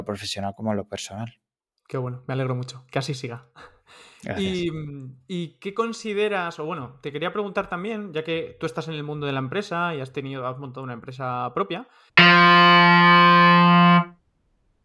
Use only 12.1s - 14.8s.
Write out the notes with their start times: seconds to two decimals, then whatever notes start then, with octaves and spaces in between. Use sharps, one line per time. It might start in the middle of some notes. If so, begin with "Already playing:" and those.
12.19 F3